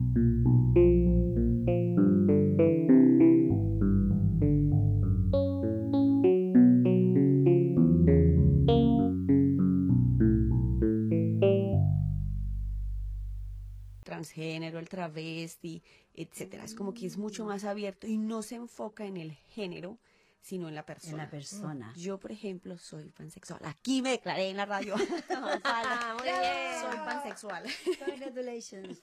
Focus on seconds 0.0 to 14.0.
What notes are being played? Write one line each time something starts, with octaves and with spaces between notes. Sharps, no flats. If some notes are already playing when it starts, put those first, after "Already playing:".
Already playing: B1
A#2
B1
F3
A#1
A#2
F3
G2
D3
E3
C3
E3
G#1
G2
G#1
D3
G#1
F#2
C#4
A2
C#4
F#3
B2
F#3
C#3
F3
E2
C#3
C#2
A#3
F#2
C#3
F#2
B1
A2
B1
A2
E3
G3
G1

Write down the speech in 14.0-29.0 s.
transgénero, el travesti, etcétera. Es como que es mucho más abierto y no se enfoca en el género, sino en la En persona. la persona. Yo, por ejemplo, soy pansexual. Aquí me declaré en la radio. Ah, muy bien. Soy pansexual. Congratulations,